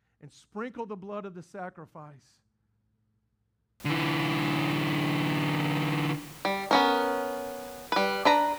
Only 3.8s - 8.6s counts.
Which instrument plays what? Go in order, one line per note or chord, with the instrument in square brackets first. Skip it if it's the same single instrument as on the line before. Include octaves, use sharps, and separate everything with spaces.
[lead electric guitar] D3 E3
[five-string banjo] G3
B3 C#4 A#4
G3 B4
D4 B4 A#5